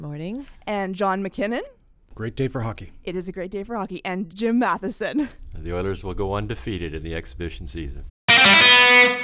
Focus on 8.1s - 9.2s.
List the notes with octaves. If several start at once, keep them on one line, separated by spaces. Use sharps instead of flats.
A#3
C4
G3
E4
B3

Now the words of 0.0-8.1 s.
Morning. And John McKinnon. Great day for hockey. It is a great day for hockey. And Jim Matheson. The Oilers will go undefeated in the exhibition season.